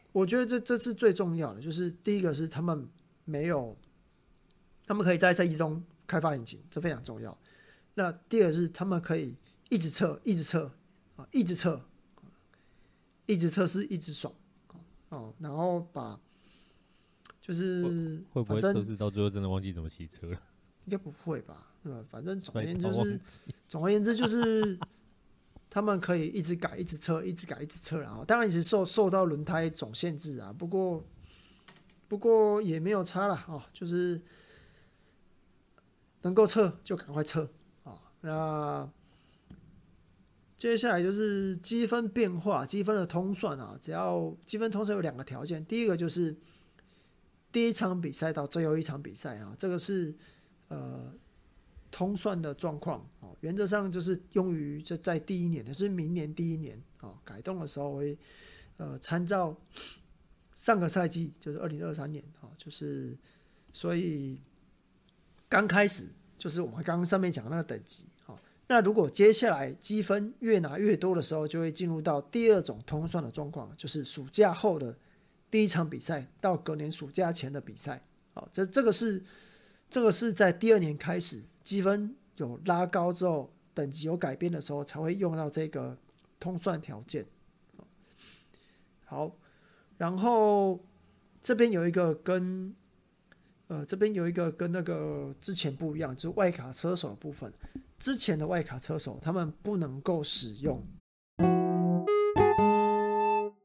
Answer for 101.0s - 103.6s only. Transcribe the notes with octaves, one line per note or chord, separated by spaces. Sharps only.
F3 E4 F#4
G#4
E4 F#4 G#4 A5
G#3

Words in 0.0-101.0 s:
我觉得这这是最重要的，就是第一个是他们没有，他们可以在赛季中。开发引擎，这非常重要。那第二是他们可以一直测，一直测啊，一直测，一直测试，一直爽哦。然后把就是会不会测试到最后真的忘记怎么骑车了？应该不会吧？嗯，反正总而言之就是，总而言之就是他们可以一直改，一直测，一直改，一直测。然后当然也是受受到轮胎总限制啊，不过不过也没有差了哦，就是。能够撤就赶快撤啊！那接下来就是积分变化，积分的通算啊，只要积分通算有两个条件，第一个就是第一场比赛到最后一场比赛啊，这个是呃通算的状况哦，原则上就是用于就在第一年，也是明年第一年啊改动的时候会呃参照上个赛季，就是二零二三年啊，就是所以。刚开始就是我们刚刚上面讲的那个等级，啊，那如果接下来积分越拿越多的时候，就会进入到第二种通算的状况，就是暑假后的第一场比赛到隔年暑假前的比赛，好，这这个是这个是在第二年开始积分有拉高之后，等级有改变的时候才会用到这个通算条件，好，然后这边有一个跟。呃，这边有一个跟那个之前不一样，就是外卡车手的部分。之前的外卡车手他们不能够使用